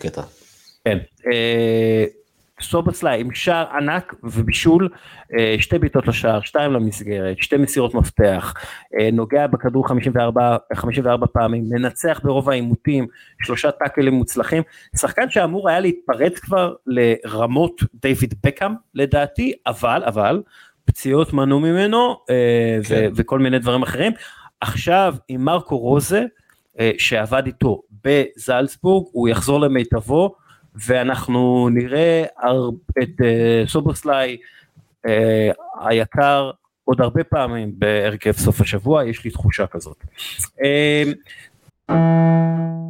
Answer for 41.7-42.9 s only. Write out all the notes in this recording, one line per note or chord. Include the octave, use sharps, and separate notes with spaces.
E3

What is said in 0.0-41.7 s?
קטע. כן. סובסליי עם שער ענק ובישול, אה, שתי בעיטות לשער, שתיים למסגרת, שתי מסירות מפתח, אה, נוגע בכדור 54, 54 פעמים, מנצח ברוב העימותים, שלושה טאקלים מוצלחים, שחקן שאמור היה להתפרץ כבר לרמות דיוויד בקאם לדעתי, אבל, אבל, פציעות מנעו ממנו אה, כן. וכל מיני דברים אחרים. עכשיו עם מרקו רוזה, שעבד איתו בזלצבורג, הוא יחזור למיטבו, ואנחנו נראה את אה, סובוסליי אה, היקר עוד הרבה פעמים בהרכב סוף השבוע, יש לי תחושה כזאת. אה,